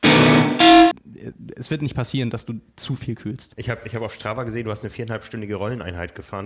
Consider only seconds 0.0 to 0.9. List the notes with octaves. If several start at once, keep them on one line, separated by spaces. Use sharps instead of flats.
B2 D3 D#3 A3 B3
E4 F5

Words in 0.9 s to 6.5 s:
äh, es wird nicht passieren, dass du zu viel kühlst. Ich habe ich hab auf Strava gesehen, du hast eine viereinhalbstündige Rolleneinheit gefahren.